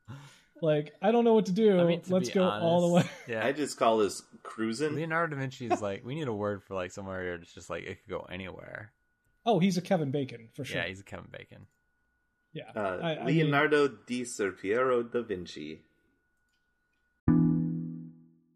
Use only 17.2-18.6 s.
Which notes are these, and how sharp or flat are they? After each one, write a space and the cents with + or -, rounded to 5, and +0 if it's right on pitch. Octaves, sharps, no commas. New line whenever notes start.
E3 +10 B3 +0 D4 +0